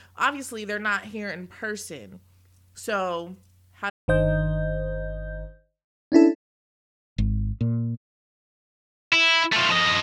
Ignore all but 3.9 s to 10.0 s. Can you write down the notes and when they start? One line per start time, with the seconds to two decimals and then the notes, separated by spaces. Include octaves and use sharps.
4.08 G1 D#3 C5 D#5 G6
6.12 C#4 D4 E4 A4
7.18 G#1
7.61 A#2
9.13 E4
9.52 A3 F4
9.69 F3 D#5